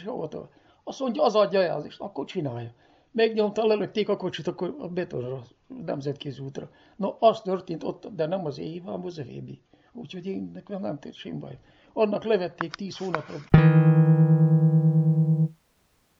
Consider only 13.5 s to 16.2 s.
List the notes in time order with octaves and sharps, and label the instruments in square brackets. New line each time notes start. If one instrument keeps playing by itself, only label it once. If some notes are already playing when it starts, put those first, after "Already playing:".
[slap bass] D#3 E3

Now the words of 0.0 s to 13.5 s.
hova Azt mondja, az adja jelzést, akkor csinálja. Megnyomta, lelökték a kocsit, akkor a betonra, a nemzetközi útra. No, az történt ott, de nem az év, hanem az evébi. Úgyhogy én nekem nem tért sem baj. Annak levették 10 hónapra